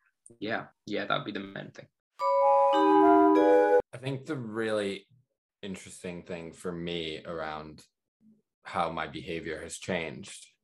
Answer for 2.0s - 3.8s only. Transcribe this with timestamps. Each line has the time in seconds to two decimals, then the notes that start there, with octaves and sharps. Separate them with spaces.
2.19 C#5 B5 D6
2.42 G#5
2.73 D#4 G4 B5
3.02 F5
3.35 G#4 B4 D5 G#5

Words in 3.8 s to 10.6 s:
I think the really interesting thing for me around how my behavior has changed